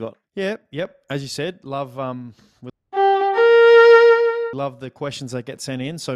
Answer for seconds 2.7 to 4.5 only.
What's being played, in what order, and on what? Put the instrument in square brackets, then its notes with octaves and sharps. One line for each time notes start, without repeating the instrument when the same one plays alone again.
[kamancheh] G4
A#4